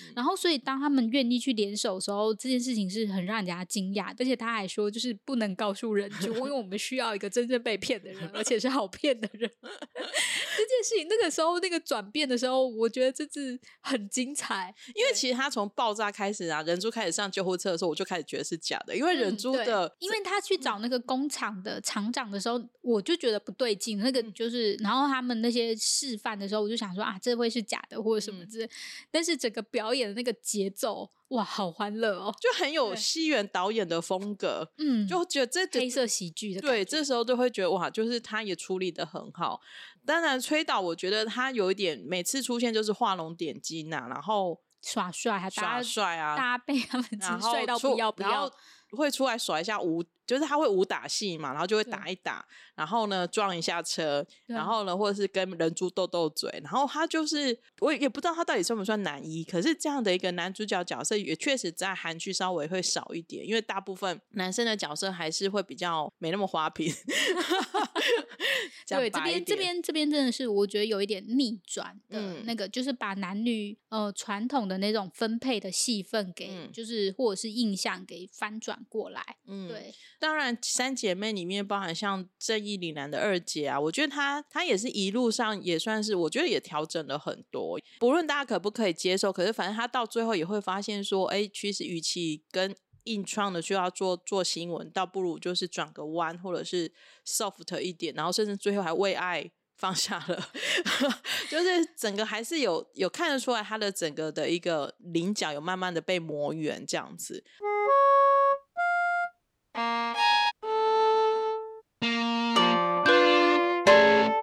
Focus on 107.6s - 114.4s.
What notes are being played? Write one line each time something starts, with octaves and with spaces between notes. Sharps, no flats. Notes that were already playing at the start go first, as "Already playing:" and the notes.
G#4
C#5
F5
A#3
G#5 A#5
A4
A#3
F3 D5
D4 F4 B4 G6
A3 C#4 G#4 A4 D5 C6